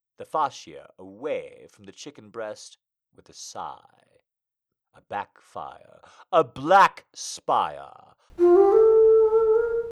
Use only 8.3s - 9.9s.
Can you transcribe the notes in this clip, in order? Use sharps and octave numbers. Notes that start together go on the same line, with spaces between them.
F4
G4
A4
A#4